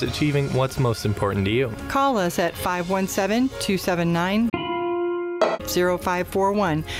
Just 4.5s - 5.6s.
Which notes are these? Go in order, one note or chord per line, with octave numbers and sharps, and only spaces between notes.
F4 B5
F3 E5